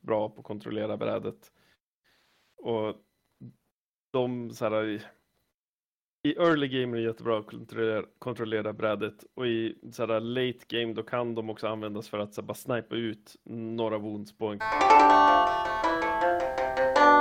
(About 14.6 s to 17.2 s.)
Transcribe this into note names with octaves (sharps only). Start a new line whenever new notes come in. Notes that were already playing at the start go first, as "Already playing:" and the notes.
Already playing: A3
D3
G4
D3 A4
G4
A3
F3
A3
A3
E3 E4
A3
F3
C3
C3
C3
B2 D4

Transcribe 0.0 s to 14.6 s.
bra på att kontrollera brädet. Och de så här, i early game är det jättebra att kontrollera, kontrollera brädet och i sådär late game då kan de också användas för att så, bara snipa ut några wounds på en